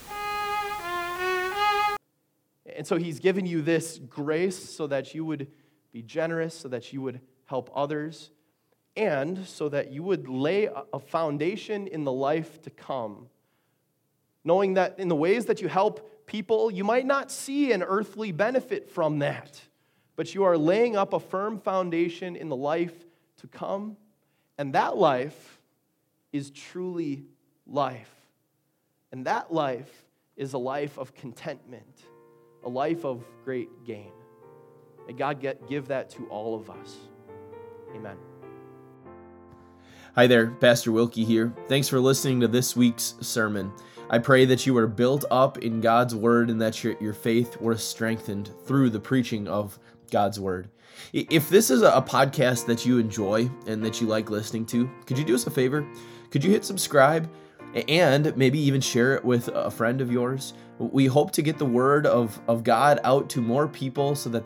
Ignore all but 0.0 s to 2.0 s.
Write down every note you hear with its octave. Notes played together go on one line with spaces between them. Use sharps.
G#4
F4
F#4
G#4